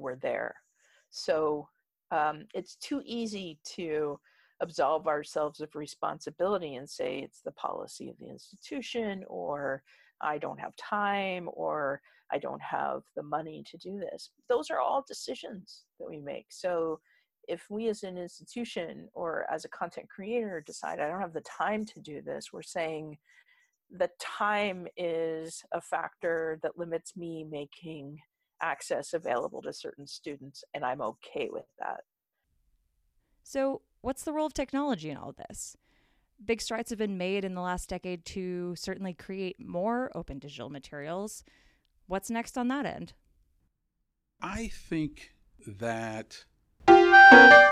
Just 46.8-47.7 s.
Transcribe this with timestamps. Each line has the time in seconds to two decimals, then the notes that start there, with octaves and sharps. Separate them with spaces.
46.88 F4 G4
47.13 G5
47.31 B3 C#4 A#4
47.51 D5 C7